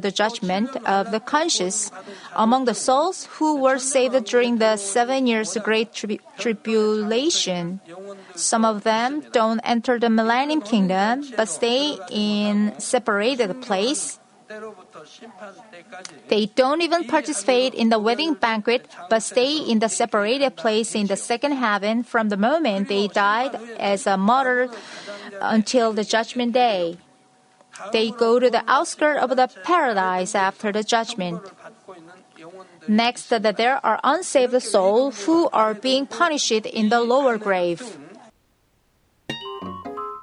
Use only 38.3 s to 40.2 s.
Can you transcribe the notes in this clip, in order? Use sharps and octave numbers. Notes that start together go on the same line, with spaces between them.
A#5
G4 C6 F#7
F#2 A#2 C#6
B3 C#4 G#4 F5
C6 D#6 E6